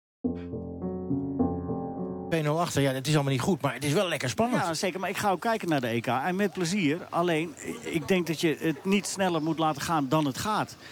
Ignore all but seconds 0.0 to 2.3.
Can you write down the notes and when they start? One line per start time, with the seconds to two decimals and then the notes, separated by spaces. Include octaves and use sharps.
0.24 F2
0.52 F1
0.82 F#3
1.10 C#3
1.39 F2
1.68 F1
1.97 F#3